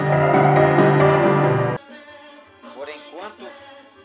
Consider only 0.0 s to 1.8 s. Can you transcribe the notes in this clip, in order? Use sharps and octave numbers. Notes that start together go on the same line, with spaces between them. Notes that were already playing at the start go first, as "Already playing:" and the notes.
Already playing: F2 D3 G3 D5 D#5
F2 E5
F5
D3 G3 F#5
F#5
F2 D#5
D3 G3 D#5
F2 D5
D3 G3
B2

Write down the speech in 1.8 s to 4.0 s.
Por enquanto,